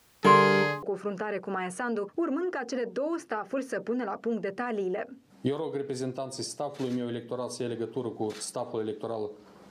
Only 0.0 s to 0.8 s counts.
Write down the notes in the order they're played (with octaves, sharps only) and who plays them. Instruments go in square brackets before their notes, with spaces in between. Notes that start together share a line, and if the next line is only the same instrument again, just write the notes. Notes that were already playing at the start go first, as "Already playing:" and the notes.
[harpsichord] D3 [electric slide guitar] G3 A#4 [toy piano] D4 C6 [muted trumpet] G#4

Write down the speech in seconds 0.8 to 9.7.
confruntare cu Maia Sandu, urmând ca cele două stafuri să pună la punct detaliile. Eu rog reprezentanții stafului meu electoral să ia legătură cu staful electoral